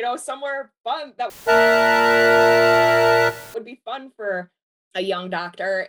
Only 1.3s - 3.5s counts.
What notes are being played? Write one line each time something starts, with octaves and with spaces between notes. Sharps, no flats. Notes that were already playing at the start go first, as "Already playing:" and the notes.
A#2 A#4 E5 A5 A#5 F#6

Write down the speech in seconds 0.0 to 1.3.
know, somewhere fun that